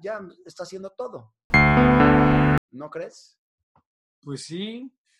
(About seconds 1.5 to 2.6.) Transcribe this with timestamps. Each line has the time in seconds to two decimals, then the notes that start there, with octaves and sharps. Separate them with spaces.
1.54 D2 C7
1.77 B3
2.00 D3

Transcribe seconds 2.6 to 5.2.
¿No crees? Pues sí.